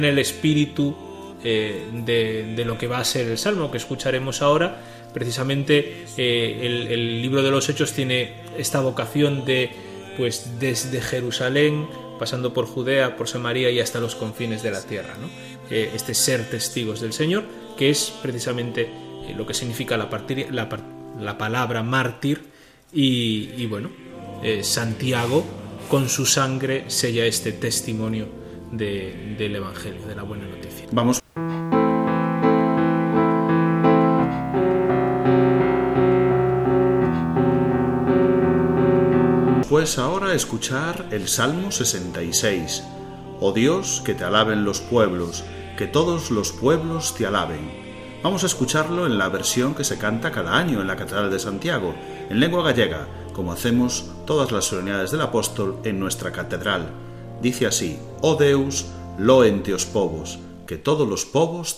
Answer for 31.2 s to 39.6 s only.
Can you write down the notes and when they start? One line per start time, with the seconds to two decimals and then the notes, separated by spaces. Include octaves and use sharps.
31.36 E3
31.72 A3 C4 E4
32.07 E3
32.42 A3 C4 E4
32.77 E3
33.13 A3 C4 E4
33.49 E3
33.84 A3 C4 E4
34.18 C2
34.54 C3 F#3
34.90 C2
35.25 C3 F#3
35.60 C2
35.95 C3 F#3
36.31 C2
36.65 C3 F#3
37.01 E2
37.36 C3 F#3
37.72 E2
38.07 C3 F#3
38.42 E2
38.77 C3 F#3
39.12 E2
39.47 C3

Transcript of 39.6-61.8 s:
pues ahora a escuchar el Salmo 66. Oh Dios, que te alaben los pueblos, que todos los pueblos te alaben. Vamos a escucharlo en la versión que se canta cada año en la Catedral de Santiago, en lengua gallega, como hacemos todas las solemnidades del apóstol en nuestra catedral. Dice así, Oh Deus, loen os povos, que todos los povos